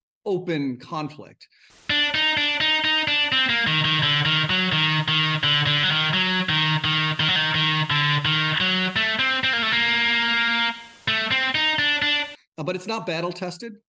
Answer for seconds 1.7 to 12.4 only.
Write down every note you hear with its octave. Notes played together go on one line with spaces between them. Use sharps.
D4
D#4
D4
D#4
D#4
D4
C4
A#3
D#3
D#3
D3
D#3
F#3
D#3
D#3
D3
D3
F#3
D#3
F#3
D#3
D#3
D#3
F#3
D#3
D#3
D3
D#3
F#3
A3
C4
C4
A#3
A3
A#3
A3
C4
D#4
D4
D4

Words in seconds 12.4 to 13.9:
uh, but it's not battle tested.